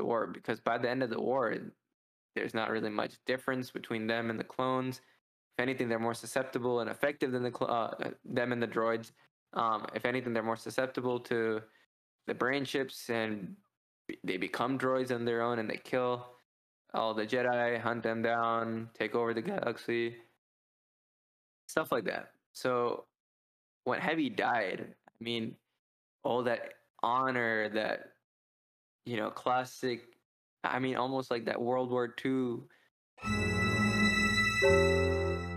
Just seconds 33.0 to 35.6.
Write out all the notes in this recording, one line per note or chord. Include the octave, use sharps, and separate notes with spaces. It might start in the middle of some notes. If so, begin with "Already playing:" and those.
A1 F#2 G#3 E6 B6
F2 G4 C#5 A5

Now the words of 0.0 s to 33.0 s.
war. Because by the end of the war, there's not really much difference between them and the clones. If anything, they're more susceptible and effective than the cl- uh, them and the droids. Um, if anything, they're more susceptible to the brain chips and they become droids on their own and they kill all the Jedi, hunt them down, take over the galaxy, stuff like that. So when Heavy died, I mean, all that honor, that you know, classic. I mean, almost like that World War II